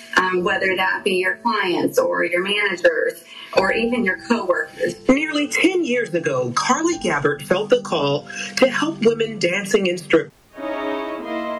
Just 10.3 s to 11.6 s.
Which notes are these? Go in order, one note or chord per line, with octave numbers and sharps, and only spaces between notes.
C#4 D#4 E4 G#4 C#5 D#5
A#3 E4 D#5 C6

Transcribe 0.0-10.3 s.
um, whether that be your clients or your managers or even your coworkers. Nearly 10 years ago, Carly Gabbert felt the call to help women dancing in strip